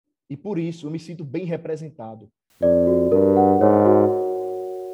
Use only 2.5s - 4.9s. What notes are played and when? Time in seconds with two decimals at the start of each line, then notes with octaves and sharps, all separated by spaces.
2.62 F2 D5
2.87 F#4
3.11 G2 A#4
3.36 F#5
3.61 G#2 C#5
3.86 F#4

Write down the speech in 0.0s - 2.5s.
E por isso eu me sinto bem representado.